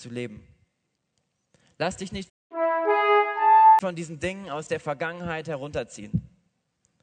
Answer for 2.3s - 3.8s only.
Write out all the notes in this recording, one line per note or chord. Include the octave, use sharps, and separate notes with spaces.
E4
G#4
A5